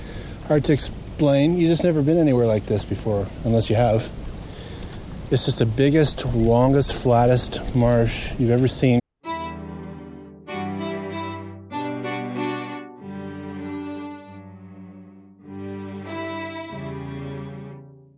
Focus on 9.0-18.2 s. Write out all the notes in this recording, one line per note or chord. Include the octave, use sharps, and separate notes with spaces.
E2 D3 G3 E4
G2 E3 G3 D4 F#4
E4
E4
B2 G3 D4
D4 F#4
D4 F#4
F#2 D3 G3
D4
G2 F#3
G2 D3 G3
E4
E2 C#3 G3